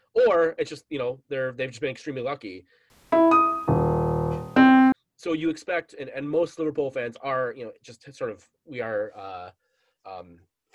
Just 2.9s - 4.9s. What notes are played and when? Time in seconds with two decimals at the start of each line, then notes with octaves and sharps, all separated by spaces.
3.12 E4
3.31 D#6
3.68 D#1
4.56 C4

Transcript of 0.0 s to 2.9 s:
or it's just you know they're they've just been extremely lucky.